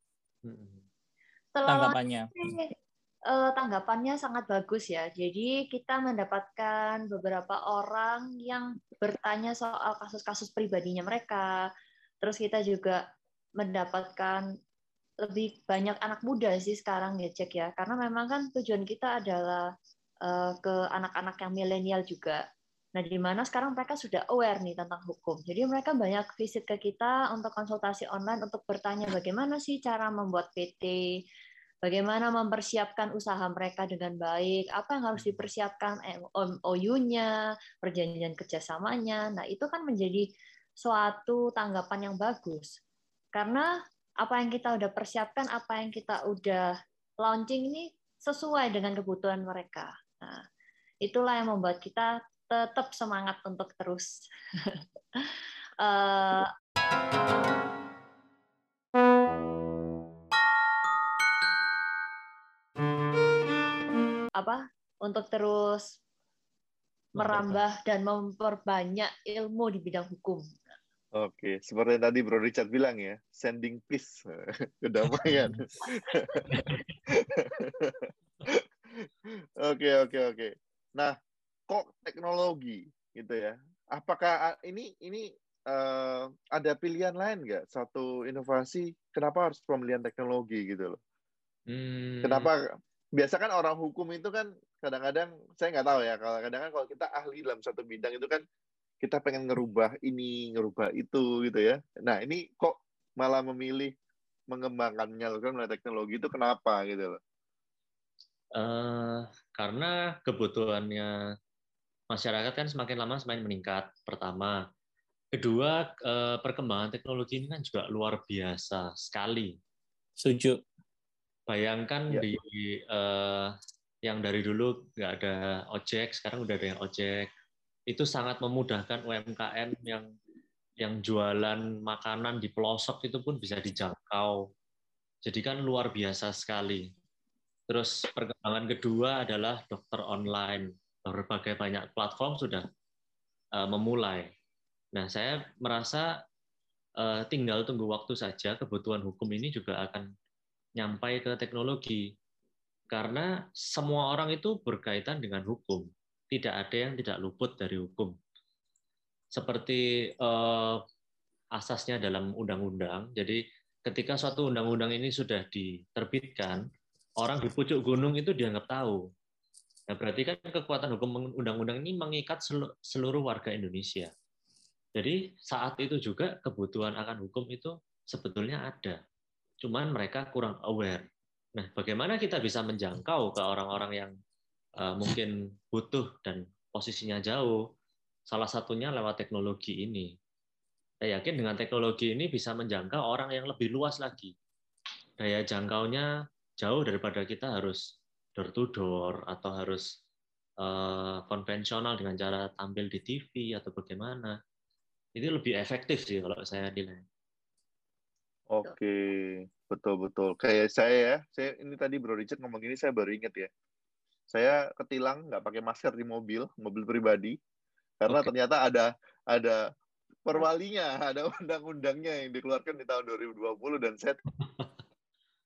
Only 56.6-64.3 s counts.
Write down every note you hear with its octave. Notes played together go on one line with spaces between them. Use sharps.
B4 C#5 E5 F#5 G#5
C4 F4 E5
C#3 F#3 G#3 C4
C3 F#3 G#3 A#3
C#4 F#4
B3
E2
A5 C#6 D6 F6 A#6
D#6
F#6 C#7 G7
F#6 G6
D3
A#4
D4
A#3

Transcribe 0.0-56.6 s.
Hmm. tanggapannya. Uh, tanggapannya sangat bagus ya. Jadi kita mendapatkan beberapa orang yang bertanya soal kasus-kasus pribadinya mereka. Terus kita juga mendapatkan lebih banyak anak muda sih sekarang ya cek ya. Karena memang kan tujuan kita adalah uh, ke anak-anak yang milenial juga. Nah, di mana sekarang mereka sudah aware nih tentang hukum. Jadi mereka banyak visit ke kita untuk konsultasi online untuk bertanya bagaimana sih cara membuat PT, bagaimana mempersiapkan usaha mereka dengan baik, apa yang harus dipersiapkan MOU-nya, perjanjian kerjasamanya. Nah, itu kan menjadi suatu tanggapan yang bagus. Karena apa yang kita udah persiapkan, apa yang kita udah launching ini sesuai dengan kebutuhan mereka. Nah, itulah yang membuat kita tetap semangat untuk terus uh,